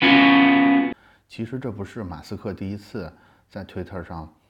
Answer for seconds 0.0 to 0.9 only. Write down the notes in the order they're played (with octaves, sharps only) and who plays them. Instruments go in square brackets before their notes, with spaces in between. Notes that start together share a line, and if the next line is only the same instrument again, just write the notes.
[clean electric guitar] B3 C#4 F4 F#4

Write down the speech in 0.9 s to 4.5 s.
其实这不是马斯克第一次在推特上